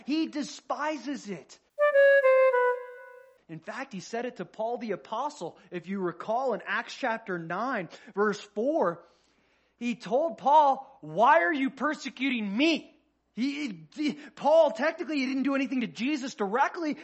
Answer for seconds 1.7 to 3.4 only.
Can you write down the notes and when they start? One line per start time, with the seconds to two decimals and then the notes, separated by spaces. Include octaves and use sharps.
1.79 D5
1.93 C#5
2.23 C5
2.52 B4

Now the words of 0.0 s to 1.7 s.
He despises it.